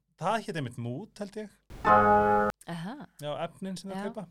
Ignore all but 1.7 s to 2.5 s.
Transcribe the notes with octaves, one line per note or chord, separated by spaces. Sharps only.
G#2 G#3 A4